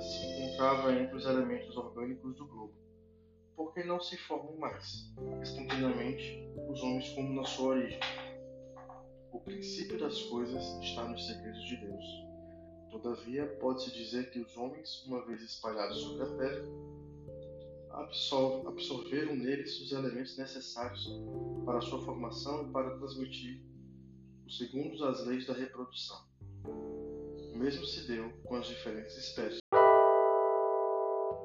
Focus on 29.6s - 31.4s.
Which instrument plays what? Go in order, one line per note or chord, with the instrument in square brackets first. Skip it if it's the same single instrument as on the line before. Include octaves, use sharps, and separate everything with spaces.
[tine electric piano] G4 A4 B4 D#5 E5 B5